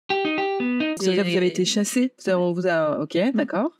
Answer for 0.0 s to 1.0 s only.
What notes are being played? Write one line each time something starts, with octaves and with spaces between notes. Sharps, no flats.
G4
D#4
G4
B3
D#4